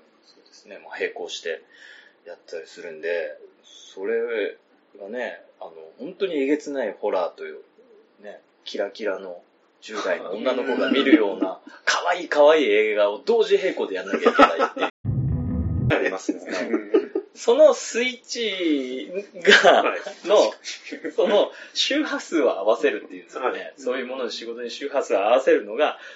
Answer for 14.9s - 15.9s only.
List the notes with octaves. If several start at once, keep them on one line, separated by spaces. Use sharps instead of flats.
G#1 C#2 B2 D#3
D#2 B3
F#2 G#3 B3
G#1 E2 B2 D#3
F#1 B2 G#3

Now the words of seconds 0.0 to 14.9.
そうですね、まあ並行してやったりするんで、それがね、あの、本当にえげつないホラーという、ね、キラキラの 10代の女の子が見るような、可愛い可愛い映画を同時並行でやんなきゃいけないっていう。